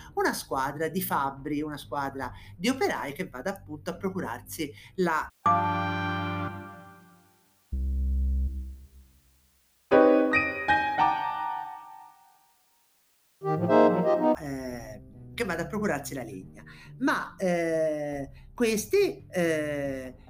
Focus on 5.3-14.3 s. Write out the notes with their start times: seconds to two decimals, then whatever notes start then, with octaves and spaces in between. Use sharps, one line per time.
5.46 G2 F3 D4 F5 G5 A5 D6
7.72 C2
9.91 C4 D#4 G4 B4 C#5
10.32 D#6 A#6 D7 D#7
10.68 G#5 G6 A#6
10.98 F#5 G5 A5 A#5 D6
13.44 D#3 G4
13.56 A2 F3
13.69 A#3 D#4 G#4 C5 E5
13.89 F3 F#3
14.04 F4 G4 D#5
14.19 B3 D#4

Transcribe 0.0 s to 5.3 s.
una squadra di fabbri, una squadra di operai che vada appunto a procurarsi la...